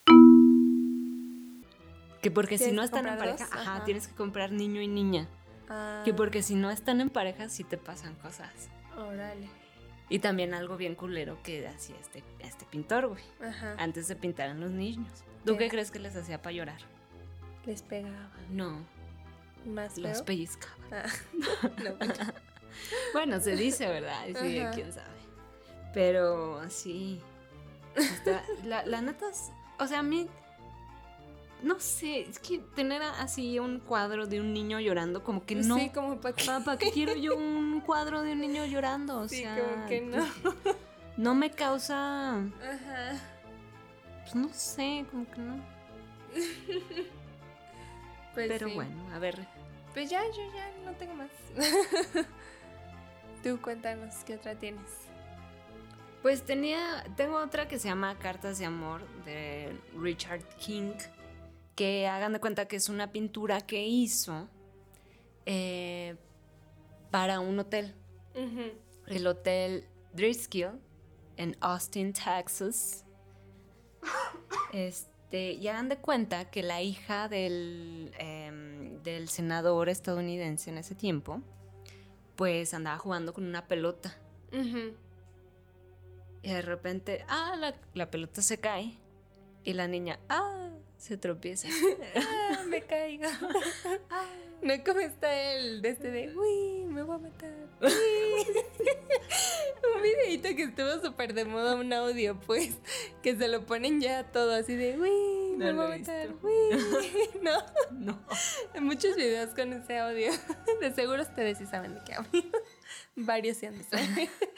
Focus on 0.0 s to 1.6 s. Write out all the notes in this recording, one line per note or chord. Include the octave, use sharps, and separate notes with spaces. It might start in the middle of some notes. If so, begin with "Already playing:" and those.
B3 E4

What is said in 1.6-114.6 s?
Que porque si ¿Tienes no están en pareja, Ajá. tienes que comprar niño y niña. Ah, Que porque si no están en pareja, sí te pasan cosas. Órale. Y también algo bien culero que hacía este, este pintor, güey. Ajá. Antes de pintar a los niños. ¿Tú ¿Qué? qué crees que les hacía para llorar? Les pegaba. No, ¿Más los feo? pellizcaba. Ah, no, pues, Bueno, se dice, ¿verdad? Sí, Ajá. quién sabe. Pero sí. está- la, la neta, es- o sea, a mí. No sé, es que tener así un cuadro de un niño llorando, como que no. Sí, como para que... ¿Para qué quiero yo un cuadro de un niño llorando? O Sí, sea, como que no. No me causa. Ajá. Pues no sé, como que no. Pues Pero sí. bueno, a ver. Pues ya, yo ya no tengo más. Tú cuéntanos qué otra tienes. Pues tenía, tengo otra que se llama Cartas de Amor de Richard King, que hagan de cuenta que es una pintura que hizo eh, para un hotel, el Hotel Driscoll en Austin, Texas. Este, y hagan de cuenta que la hija del, em, del senador estadounidense en ese tiempo, pues andaba jugando con una pelota. Y de repente, ah, la, la pelota se cae. Y la niña, ah, se tropieza. Ah, me caigo. No como está el de este de, uy, me voy a matar. uy". un videito que estuvo súper de moda, un audio, pues, que se lo ponen ya todo así de, uy, me No voy a matar. uy". No, no. hay muchos videos con ese audio. De seguro ustedes sí saben de qué hablo. Varios sí han de saber.